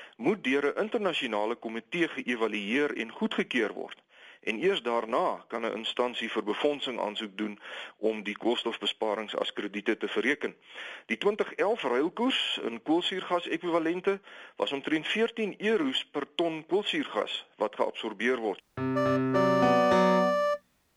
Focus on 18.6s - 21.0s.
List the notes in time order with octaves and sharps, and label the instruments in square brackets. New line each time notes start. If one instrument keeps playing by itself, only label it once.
[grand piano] C3
[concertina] D5
[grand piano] C3
[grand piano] F#3 [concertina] D5
[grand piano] B3
F#3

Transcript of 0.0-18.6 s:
moet deur 'n internasionale komitee geëvalueer en goedgekeur word. En eers daarna kan 'n instansie vir befondsing aansoek doen om die koolstofbesparings as krediete te bereken. Die 2011 ruilkoers in koolsuurgas ekwivalente was omtrent 14 euros per ton koolsuurgas wat geabsorbeer word.